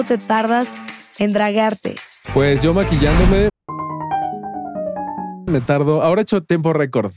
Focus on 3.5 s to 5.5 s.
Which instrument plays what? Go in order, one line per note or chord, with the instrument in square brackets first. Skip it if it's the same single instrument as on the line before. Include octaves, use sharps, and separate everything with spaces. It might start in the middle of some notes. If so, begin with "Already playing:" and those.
[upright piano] D#3 C6
C6
D#3 B5
A#5
D#3 G5
F#5
G#3
G5
D4 F#5
F5
F#3 D#5
D5
D4 G#5
A5
F#3 G#5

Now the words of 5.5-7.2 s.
me tardo, ahora he hecho tiempo récord,